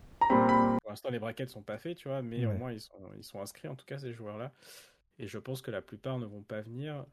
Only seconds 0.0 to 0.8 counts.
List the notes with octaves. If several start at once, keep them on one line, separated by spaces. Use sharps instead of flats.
A#5
A#2 G3 C4 B5
B5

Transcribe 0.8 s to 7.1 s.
pour l'instant, les brackets sont pas faits, tu vois, mais ouais. au moins ils sont, ils sont inscrits en tout cas ces joueurs là. Et je pense que la plupart ne vont pas venir.